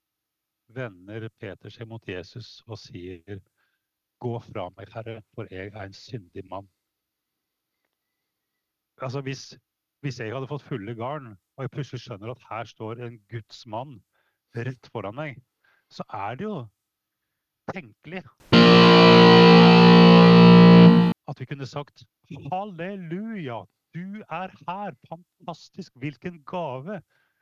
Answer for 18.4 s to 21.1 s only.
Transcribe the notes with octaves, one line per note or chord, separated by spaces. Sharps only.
F3 A#3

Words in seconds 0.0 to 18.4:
vender Peter seg mot Jesus og sier Gå fra meg, Herre, for jeg er en syndig mann. Altså hvis, hvis jeg hadde fått fulle garn, og jeg plutselig skjønner at her står en Guds mann rett foran meg, så er det jo tenkelig